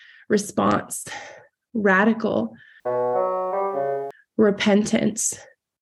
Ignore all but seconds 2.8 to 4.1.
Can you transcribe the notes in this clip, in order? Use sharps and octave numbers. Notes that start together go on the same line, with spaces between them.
B2
F#3
G3
C#3